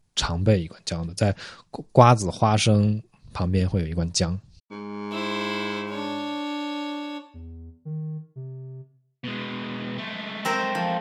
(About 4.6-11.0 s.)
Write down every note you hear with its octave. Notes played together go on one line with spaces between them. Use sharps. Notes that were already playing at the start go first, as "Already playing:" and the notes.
G#2
E4 C5
D4 C#5
E2
D#3
C3
B2 G#3
G#3 A3
C4 A#4 C5
F3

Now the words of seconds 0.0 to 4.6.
常备一罐姜的，在瓜子、花生旁边会有一罐姜，